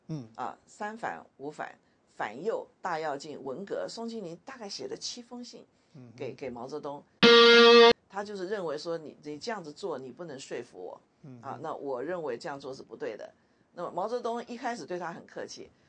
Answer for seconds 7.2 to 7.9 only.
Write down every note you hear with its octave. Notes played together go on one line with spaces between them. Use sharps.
A#3